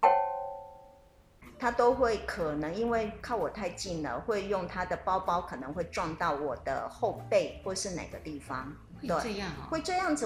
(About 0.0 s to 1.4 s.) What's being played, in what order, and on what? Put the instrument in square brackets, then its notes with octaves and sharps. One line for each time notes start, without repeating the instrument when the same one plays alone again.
[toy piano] C5 C#5 F#5 G5 A5 C6